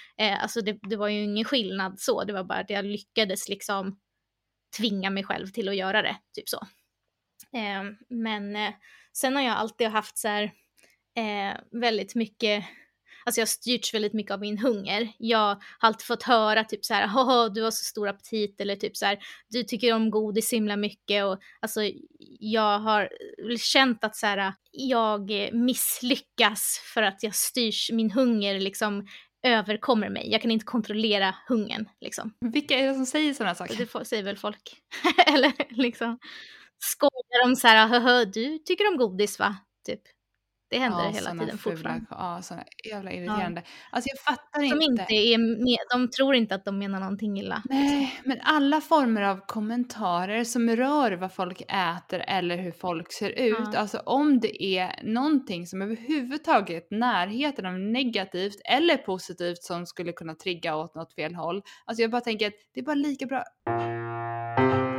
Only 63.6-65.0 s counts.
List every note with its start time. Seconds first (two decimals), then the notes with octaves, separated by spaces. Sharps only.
63.67 A#2
64.57 C3
64.72 C3